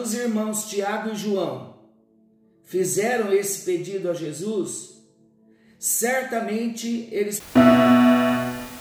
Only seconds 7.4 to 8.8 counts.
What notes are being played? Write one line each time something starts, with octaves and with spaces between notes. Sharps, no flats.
B2 E5